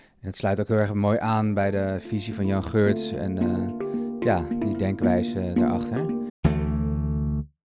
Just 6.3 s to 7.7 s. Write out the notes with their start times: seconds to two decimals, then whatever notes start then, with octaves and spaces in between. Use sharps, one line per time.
6.44 D2 E3 A3